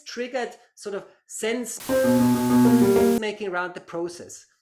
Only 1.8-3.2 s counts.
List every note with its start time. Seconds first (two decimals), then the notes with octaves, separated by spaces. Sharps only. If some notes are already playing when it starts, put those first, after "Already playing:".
1.89 C4
2.04 B2
2.19 B2
2.34 B2
2.50 B2
2.65 A#3
2.81 G3
2.96 A#3